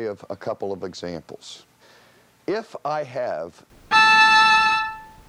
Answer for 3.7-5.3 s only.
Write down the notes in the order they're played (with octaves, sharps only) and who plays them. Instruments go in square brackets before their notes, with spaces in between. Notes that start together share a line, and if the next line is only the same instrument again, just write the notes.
[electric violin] A5 E6